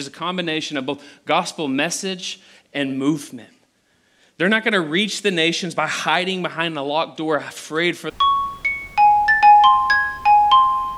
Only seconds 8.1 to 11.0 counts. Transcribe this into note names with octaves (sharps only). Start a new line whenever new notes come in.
C#6
C#7
G#5
A6
G#5
C6
G#6
G#5
C6